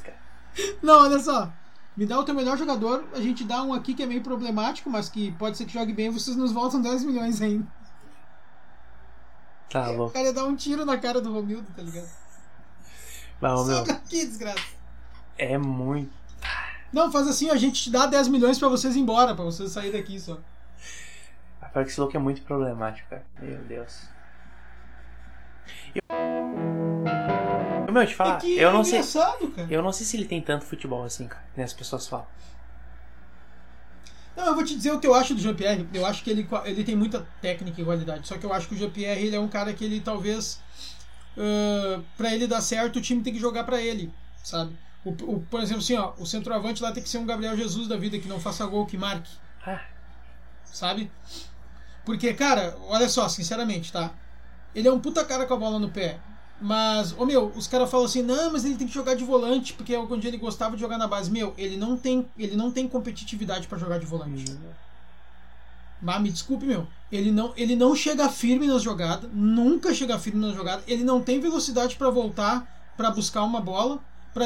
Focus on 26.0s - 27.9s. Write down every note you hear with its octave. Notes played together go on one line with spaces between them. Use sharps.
B3 E4
E3 G#3
D#3 F5 E6 F6
A#1 D3 G3 B4 F5
F#3 B3 E4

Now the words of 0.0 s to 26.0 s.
cara. Não, olha só. Me dá o teu melhor jogador, a gente dá um aqui que é meio problemático, mas que pode ser que jogue bem, vocês nos voltam 10 milhões ainda. Tá O louco. cara ia dar um tiro na cara do Romildo, tá ligado? Ô, meu, aqui, desgraça. É muito. Não, faz assim, a gente te dá 10 milhões pra vocês ir embora, pra vocês saírem daqui só. A pior que esse louco é muito problemático, cara. Meu Deus. E